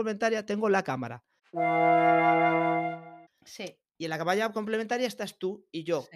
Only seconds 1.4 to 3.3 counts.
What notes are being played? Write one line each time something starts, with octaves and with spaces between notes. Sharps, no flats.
E3 F5